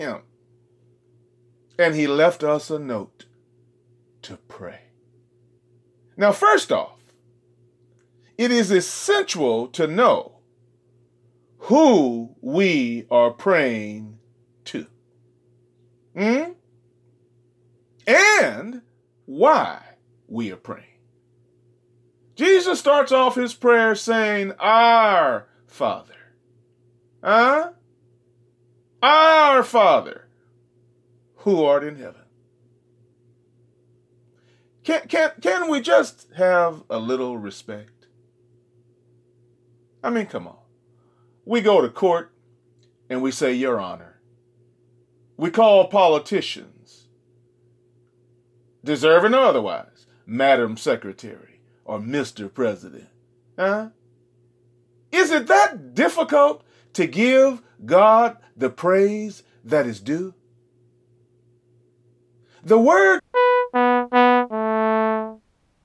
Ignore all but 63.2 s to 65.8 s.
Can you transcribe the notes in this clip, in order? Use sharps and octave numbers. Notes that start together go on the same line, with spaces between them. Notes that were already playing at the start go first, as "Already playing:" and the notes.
B4
B3
B3
A3